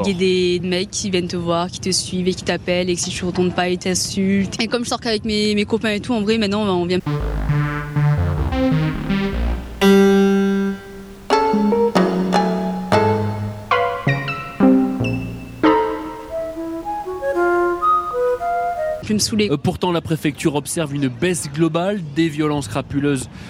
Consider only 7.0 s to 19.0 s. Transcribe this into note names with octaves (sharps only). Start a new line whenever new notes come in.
D3
G#1
D3
D3
F2
C2
C4
D#3
D1
G3
A#1
G3
C#4 G#4 A4
G#3
A#4
C#3 E3 F#3
E3 A3 G#5
G#2 E3 G#3 A4
B4 C#5 F5 B5 C6
C#3 A#6 D7
E6
G3 C4
A#1 E7
D#4 A4 C5 A#5 B5
E5
E4
G#5
F#4
C#5
F4
D#6
B4
F5
D#5